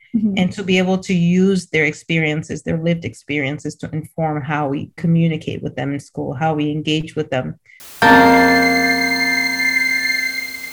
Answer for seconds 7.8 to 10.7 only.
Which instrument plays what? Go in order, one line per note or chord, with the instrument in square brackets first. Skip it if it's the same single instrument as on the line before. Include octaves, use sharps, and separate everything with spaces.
[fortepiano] F2 C#3 A5 [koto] A#3 [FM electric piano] G6 A6 [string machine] C7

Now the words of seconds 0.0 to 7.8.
Mm-hmm. and to be able to use their experiences, their lived experiences to inform how we communicate with them in school, how we engage with them,